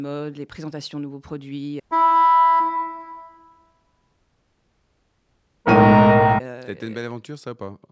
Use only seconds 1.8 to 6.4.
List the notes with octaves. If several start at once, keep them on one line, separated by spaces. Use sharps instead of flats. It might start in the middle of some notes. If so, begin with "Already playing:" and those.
E4
B1 A2 G#3 A#4 D#7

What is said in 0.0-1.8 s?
mode, les présentations de nouveaux produits.